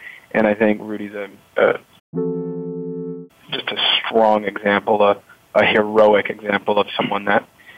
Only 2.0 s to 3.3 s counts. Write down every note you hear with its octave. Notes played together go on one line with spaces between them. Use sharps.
E3 F3 C4 F#4 A4